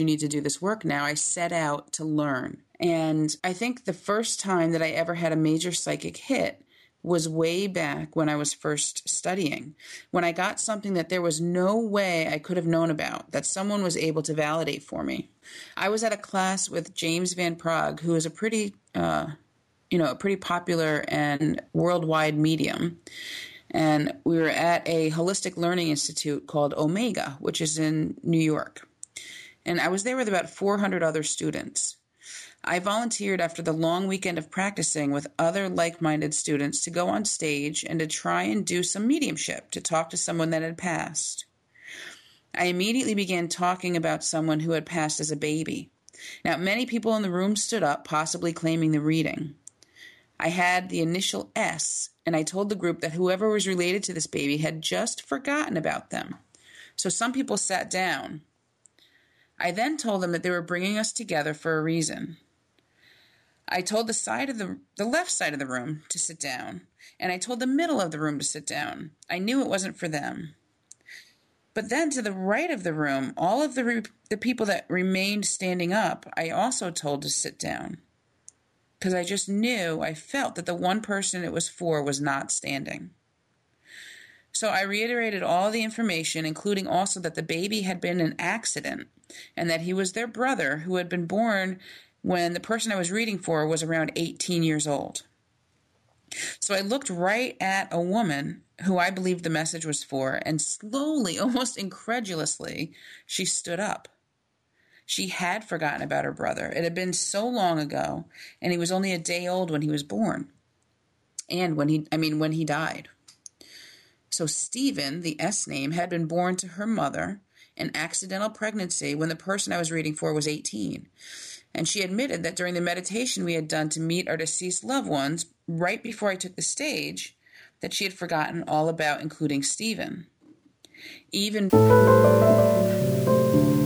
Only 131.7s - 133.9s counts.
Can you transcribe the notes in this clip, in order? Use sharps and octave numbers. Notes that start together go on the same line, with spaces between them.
A2 A4
B4
G3
C5
G3 D5
E5
A2
D5
F#3
C3
A3 C5
D2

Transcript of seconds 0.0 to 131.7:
you need to do this work now, I set out to learn. And I think the first time that I ever had a major psychic hit was way back when I was first studying, when I got something that there was no way I could have known about, that someone was able to validate for me. I was at a class with James Van Praagh, who is a pretty uh, you know, a pretty popular and worldwide medium. And we were at a holistic learning institute called Omega, which is in New York. And I was there with about 400 other students. I volunteered after the long weekend of practicing with other like minded students to go on stage and to try and do some mediumship to talk to someone that had passed. I immediately began talking about someone who had passed as a baby. Now, many people in the room stood up, possibly claiming the reading. I had the initial S, and I told the group that whoever was related to this baby had just forgotten about them. So some people sat down. I then told them that they were bringing us together for a reason. I told the side of the the left side of the room to sit down, and I told the middle of the room to sit down. I knew it wasn't for them. But then to the right of the room, all of the re- the people that remained standing up, I also told to sit down. Because I just knew, I felt that the one person it was for was not standing. So I reiterated all the information, including also that the baby had been an accident and that he was their brother who had been born when the person I was reading for was around 18 years old. So I looked right at a woman who I believed the message was for, and slowly, almost incredulously, she stood up. She had forgotten about her brother. It had been so long ago, and he was only a day old when he was born. And when he, I mean, when he died. So Stephen, the S name, had been born to her mother an accidental pregnancy when the person I was reading for was 18. And she admitted that during the meditation we had done to meet our deceased loved ones, right before I took the stage, that she had forgotten all about including Stephen. Even